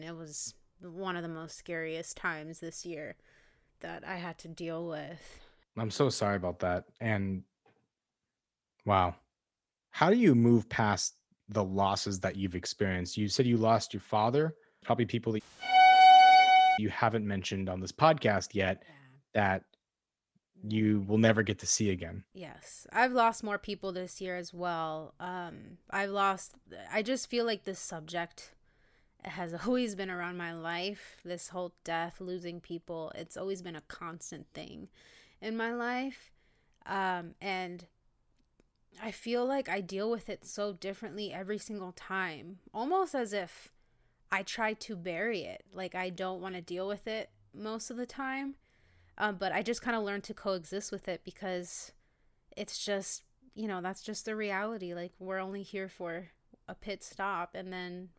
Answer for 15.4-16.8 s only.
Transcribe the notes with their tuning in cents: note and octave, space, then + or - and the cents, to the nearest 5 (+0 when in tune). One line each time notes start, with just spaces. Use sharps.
F#5 +25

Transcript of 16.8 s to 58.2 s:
you haven't mentioned on this podcast yet yeah. that you will never get to see again. Yes. I've lost more people this year as well. Um I've lost I just feel like this subject has always been around my life. This whole death, losing people, it's always been a constant thing in my life. Um and I feel like I deal with it so differently every single time, almost as if I try to bury it. Like I don't want to deal with it most of the time. Um, but I just kind of learned to coexist with it because it's just, you know, that's just the reality. Like we're only here for a pit stop and then